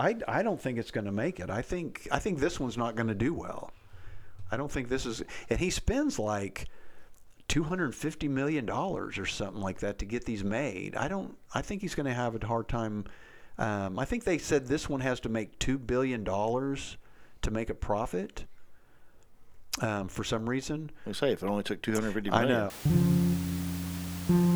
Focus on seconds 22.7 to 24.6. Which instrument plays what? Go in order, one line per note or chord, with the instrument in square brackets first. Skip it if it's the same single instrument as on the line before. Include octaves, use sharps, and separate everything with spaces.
[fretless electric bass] D3
F2 C#3 F3
F3